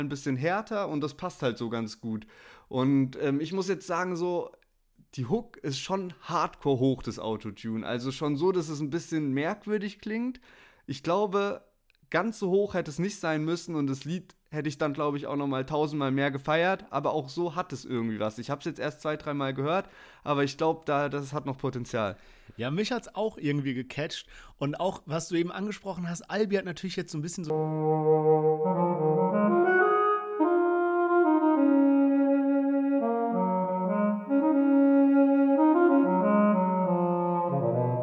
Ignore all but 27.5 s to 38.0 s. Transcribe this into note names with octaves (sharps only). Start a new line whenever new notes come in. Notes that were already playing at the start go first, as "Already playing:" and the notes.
Already playing: D#3
F#3
F3
D#3
F#3
G#3
F4
F#4
G#4
D#4
F4
F4
D#4
D#4
C#4
A#3
F#3
F#3
G#3
C#4
D#4
C#4
D#4
F4
C#4
F#3
G#3
F#3
F3
C#3
A#2
B2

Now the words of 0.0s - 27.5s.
ein bisschen härter und das passt halt so ganz gut. Und ähm, ich muss jetzt sagen, so, die Hook ist schon hardcore hoch, das Autotune. Also schon so, dass es ein bisschen merkwürdig klingt. Ich glaube, ganz so hoch hätte es nicht sein müssen und das Lied hätte ich dann, glaube ich, auch noch mal tausendmal mehr gefeiert. Aber auch so hat es irgendwie was. Ich habe es jetzt erst zwei, dreimal gehört, aber ich glaube, da, das hat noch Potenzial. Ja, mich hat es auch irgendwie gecatcht. Und auch, was du eben angesprochen hast, Albi hat natürlich jetzt so ein bisschen so